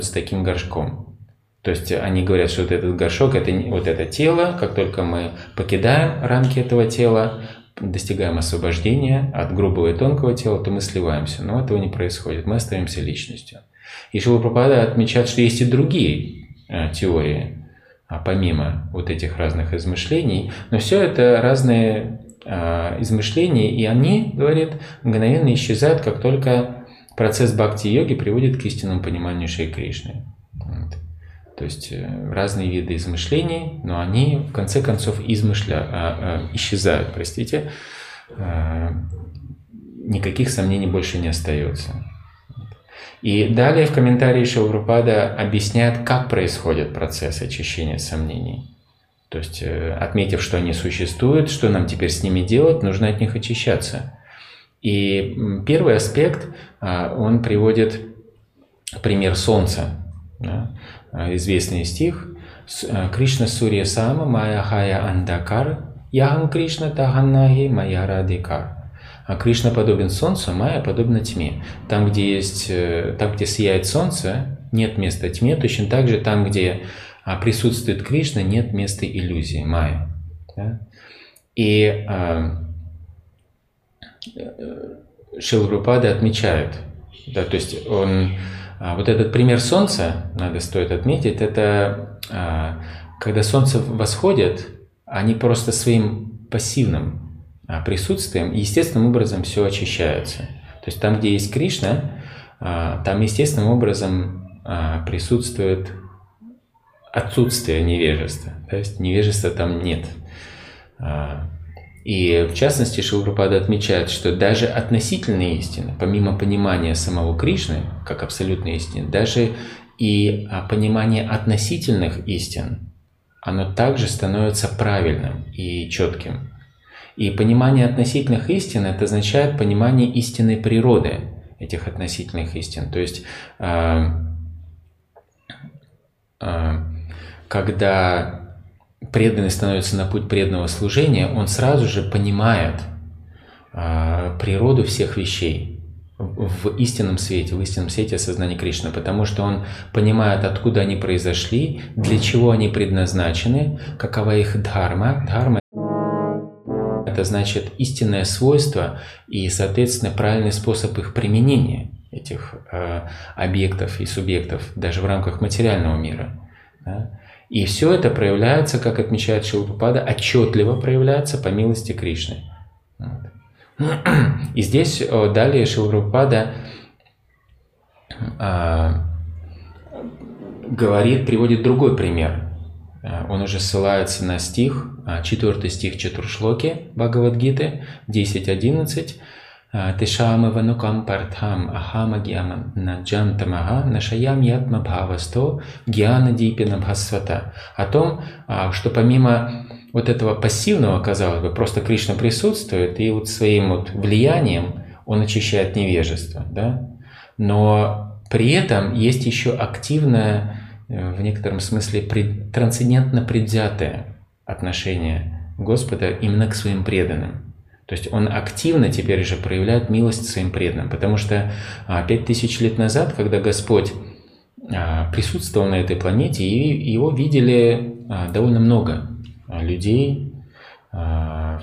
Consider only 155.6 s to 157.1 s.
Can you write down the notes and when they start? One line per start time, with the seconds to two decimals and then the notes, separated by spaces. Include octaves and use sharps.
155.75 A2 D#3 E3 G#3
156.66 C2 A2